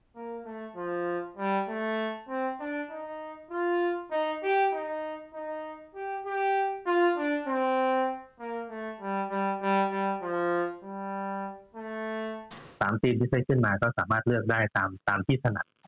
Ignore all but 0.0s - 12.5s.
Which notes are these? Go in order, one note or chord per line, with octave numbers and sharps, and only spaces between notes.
A#3
A3
F3
G3
A3
C4
D4
D#4
F4
D#4
G4
D#4
D#4
G4
G4
F4
D4
C4
A#3
A3
G3
G3
G3
G3
F3
G3
A3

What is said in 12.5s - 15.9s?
สามทีมที่ใช้ขึ้นมาก็สามารถเลือกได้ตามตามที่ถนัด